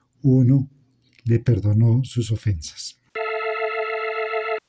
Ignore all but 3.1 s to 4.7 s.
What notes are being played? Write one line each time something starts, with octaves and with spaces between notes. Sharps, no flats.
A4 E5 F5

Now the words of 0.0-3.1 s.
Uno le perdonó sus ofensas.